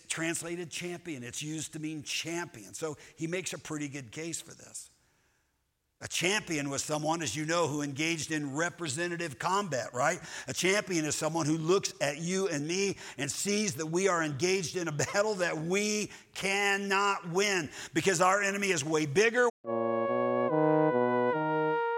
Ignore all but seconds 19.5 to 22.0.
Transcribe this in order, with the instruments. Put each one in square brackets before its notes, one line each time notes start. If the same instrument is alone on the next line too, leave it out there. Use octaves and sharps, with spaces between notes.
[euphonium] A#2 [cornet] C#5
[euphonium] B2
[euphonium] D#3 [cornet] B4
[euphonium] B2
[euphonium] D#3 [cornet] A#4